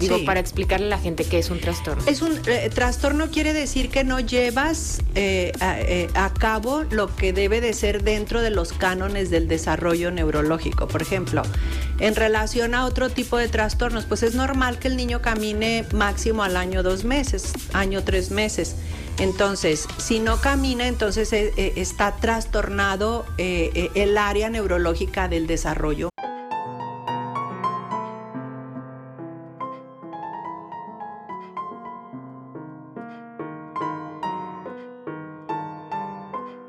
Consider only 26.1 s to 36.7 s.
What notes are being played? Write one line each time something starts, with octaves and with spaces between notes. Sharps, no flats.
G5
B3 G#5
A5
B2
A#5
B2 A#5
C#6
F#3
C6
A3 B5
C3
C3
E3
C4 C6
E3
G#5
A5
A#5
E3 B5
A#5
A3
G#5
F#3 B5
C6
A#3
B5
C3
D#3
A#3
D#3
C6
D#3 B5
F#3 A#5
B3
D#3
D#3 A5
G3 A5
B3 C6